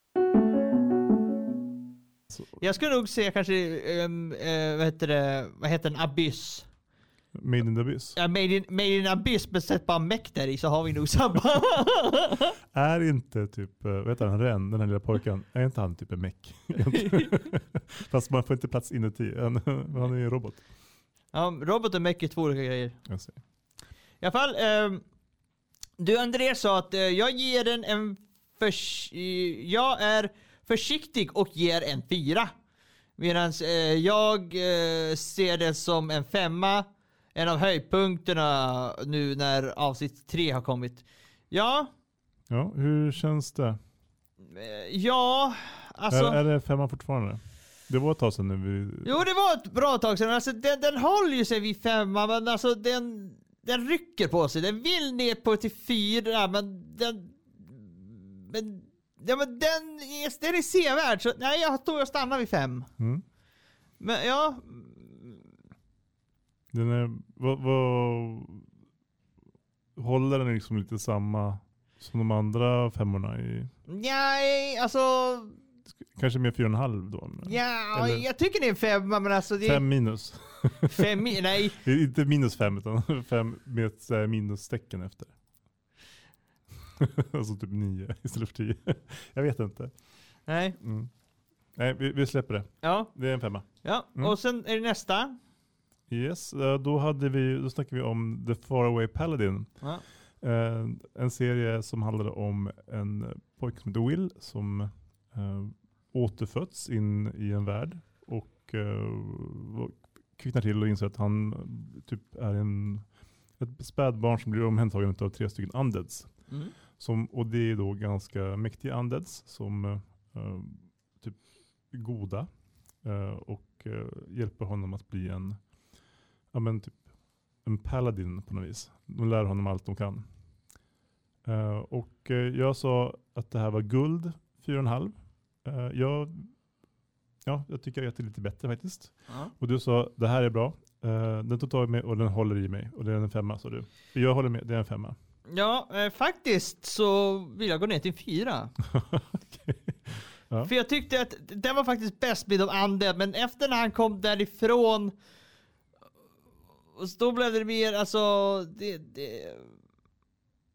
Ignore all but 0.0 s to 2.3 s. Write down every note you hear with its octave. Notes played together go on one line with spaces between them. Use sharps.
F#4
A3
C#4
B2
F#4
A3
C#4
B2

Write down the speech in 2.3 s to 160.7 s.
Så, Jag skulle nog säga kanske, ehm, eh, vad heter det, vad heter en abyss? made in abyss. Ja, made in, made in abyss, men sätt bara meck där i så har vi nog samma. Är inte typ, eh, vad heter han, Ren, den här lilla pojken, är inte han typ en meck? Fast man får inte plats inuti, han, han är ju en robot. Ja, robot och meck är två olika grejer. Jag ser. I alla fall, ehm, du André sa att eh, jag ger den en förs- eh, jag är försiktig och ger en fyra. Medan eh, jag eh, ser det som en femma, en av höjdpunkterna nu när avsnitt tre har kommit. Ja, Ja, hur känns det? eh, ja, alltså. Är, är det femma fortfarande? Det var ett tag sedan när vi... Jo, det var ett bra tag sedan. Alltså, den, den håller ju sig vid femma, men alltså den, den rycker på sig. Den vill ner på till fyra, men den... Men, ja, men den, är, den är sevärd, så nej, jag tror jag stannar vid fem. Mm. Men ja, Den är, vad, vad, håller den liksom lite samma som de andra femmorna i, nej, alltså... kanske mer fyra och en halv då? men- Ja, Eller- jag tycker det är en femma, men alltså det Fem minus. fem, nej. Det är inte minus fem utan fem med ett här minustecken efter. alltså typ nio istället för tio. Jag vet inte. Nej, Mm. Nej, vi, vi släpper det. ja, Det är en femma. ja. Mm. Och sen är det nästa. Yes, eh, då, hade vi, då snackade vi om The Faraway Paladin. Ja. Eh, en serie som handlade om en pojke som heter Will som eh, återfötts in i en värld och eh, kvicknar till och inser att han eh, typ är en, ett spädbarn som blir omhändertagen av tre stycken undeads. Mm. Som, och det är då ganska mäktiga undeads som eh, typ goda eh, och eh, hjälper honom att bli en, ja men typ en paladin på något vis. De lär honom allt de kan. Eh, och eh, jag sa att det här var guld, 4,5. Uh, jag, ja, jag tycker att det är lite bättre faktiskt. Ja. Och du sa det här är bra. Uh, den tog tag i mig och den håller i mig. Och det är en femma sa du. Jag håller med, det är en femma. Ja, eh, faktiskt så vill jag gå ner till en fyra. Ja. För jag tyckte att den var faktiskt bäst med de andra, men efter när han kom därifrån och så då blev det mer, alltså det... det